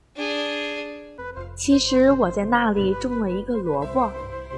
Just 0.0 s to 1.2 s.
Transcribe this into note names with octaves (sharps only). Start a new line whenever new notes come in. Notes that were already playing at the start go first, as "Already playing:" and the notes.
D4 G#4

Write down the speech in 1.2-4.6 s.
：“其实我在那里种了一个萝卜。